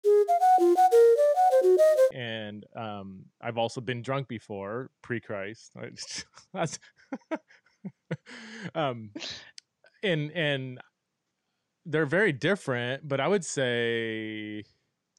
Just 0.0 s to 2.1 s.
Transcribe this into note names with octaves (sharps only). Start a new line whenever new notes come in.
G#4
F5
F#5
F4
F#5
A#4
D5
F#5
C5
F#4
D#5
C5